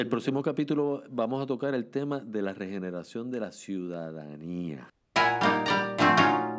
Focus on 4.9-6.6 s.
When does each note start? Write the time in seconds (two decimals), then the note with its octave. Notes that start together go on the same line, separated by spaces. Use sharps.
5.16 A#2 E4 A#4 F#5 G#5
5.41 G3 A#3 D#4
5.66 G3 D5 A#5
5.98 A#2 D3 F3 A3 C4
6.17 F#3 C#4 D#4 F4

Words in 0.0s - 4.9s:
El próximo capítulo vamos a tocar el tema de la regeneración de la ciudadanía.